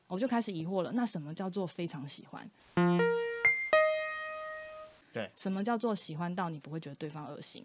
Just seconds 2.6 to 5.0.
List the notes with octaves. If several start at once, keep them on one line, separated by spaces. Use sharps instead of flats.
F3
A#4
C7
D#5